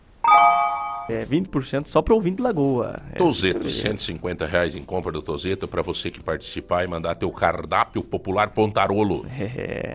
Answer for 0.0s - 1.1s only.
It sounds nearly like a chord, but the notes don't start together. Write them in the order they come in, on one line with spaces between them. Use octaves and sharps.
A#5 D#6 G#5 F5 C#6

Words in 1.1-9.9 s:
É, 20% só para ouvinte Lagoa. É, Tozeto, é. 150 reais em compra do Tozeto para você que participar e mandar teu cardápio popular Pontarolo. É.